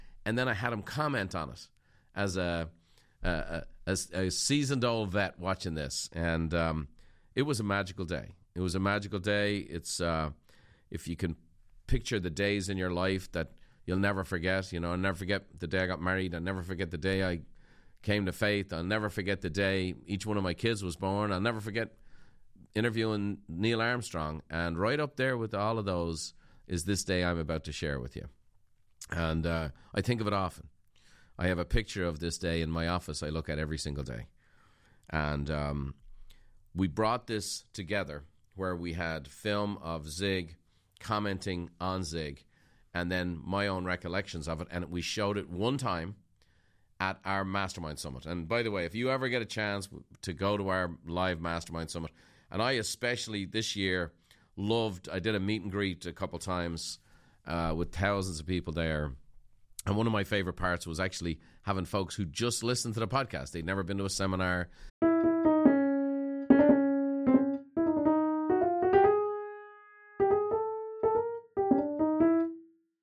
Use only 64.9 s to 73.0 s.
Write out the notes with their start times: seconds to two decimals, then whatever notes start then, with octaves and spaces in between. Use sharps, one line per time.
65.02 E4
65.24 E4
65.45 D#4
65.65 C#4
66.50 C#4
66.59 D4
66.69 C#4
67.27 C4
67.34 C#4
67.77 E4
67.86 D#4
67.96 D4
68.05 D#4
68.50 F#4
68.61 F4
68.82 F#4
68.93 G4
69.04 G#4
70.20 G4
70.31 G#4
70.51 A4
71.03 A4
71.15 A#4
71.57 G4
71.71 C#4
71.78 D4
71.99 D#4
72.20 E4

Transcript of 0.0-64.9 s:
And then I had him comment on it as a a, a, seasoned old vet watching this, and um, it was a magical day. It was a magical day. It's uh, if you can picture the days in your life that you'll never forget. You know, I'll never forget the day I got married. I'll never forget the day I came to faith. I'll never forget the day each one of my kids was born. I'll never forget interviewing Neil Armstrong. And right up there with all of those is this day I'm about to share with you. And uh, I think of it often. I have a picture of this day in my office I look at every single day. And um, we brought this together where we had film of Zig commenting on Zig and then my own recollections of it. And we showed it one time at our Mastermind Summit. And by the way, if you ever get a chance to go to our live Mastermind Summit, and I especially this year loved, I did a meet and greet a couple times uh, with thousands of people there and one of my favorite parts was actually having folks who just listened to the podcast. They'd never been to a seminar,